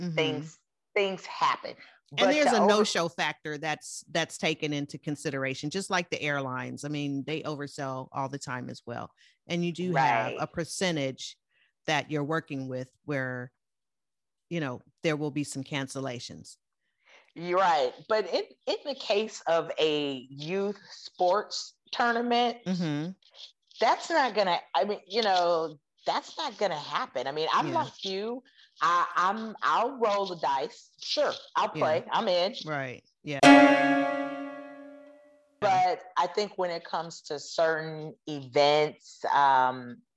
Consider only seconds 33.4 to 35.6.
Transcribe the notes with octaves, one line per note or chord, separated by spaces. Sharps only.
C#4 C#5 D5 F5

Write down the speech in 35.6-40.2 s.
But I think when it comes to certain events, um,